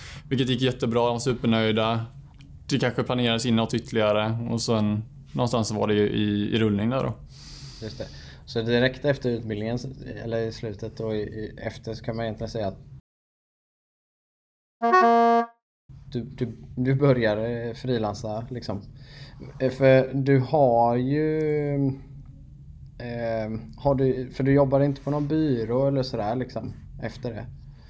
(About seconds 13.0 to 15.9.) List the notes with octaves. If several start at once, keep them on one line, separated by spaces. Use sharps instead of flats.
A#3
F#4
A#3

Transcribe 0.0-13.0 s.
Vilket gick jättebra, de var supernöjda. Det kanske planerades in något ytterligare och sen någonstans var det i, i rullning där då. Just det. Så direkt efter utbildningen, eller i slutet och efter så kan man egentligen säga att